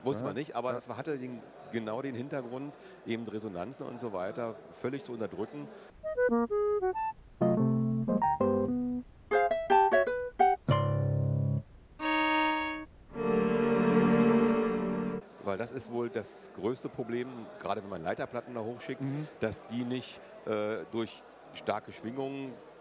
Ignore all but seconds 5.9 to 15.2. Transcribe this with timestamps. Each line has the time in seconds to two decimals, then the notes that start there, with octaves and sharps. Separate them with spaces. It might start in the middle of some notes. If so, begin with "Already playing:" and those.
6.04 D#5
6.16 B4
6.30 A#3
6.50 G#4
6.81 F#4
6.94 A5
7.41 C3 F#3 A3 F4 D#5
7.57 C3 A3
8.07 F3 G3 G#3 A#3 C5 D#5
8.22 D2 G5 A#5
8.40 G2 G#3 B3 G4 B4 C5
8.65 C#2 B3
9.31 G#4 C5 F5
9.51 E5
9.70 G4 A5
9.91 F#4 C#5 E5
10.07 B4
10.39 G4 F#5
10.69 C#2 G#2 D5 C6
12.01 D#4 C#5
13.13 D3 F#3 G3 A3 A#3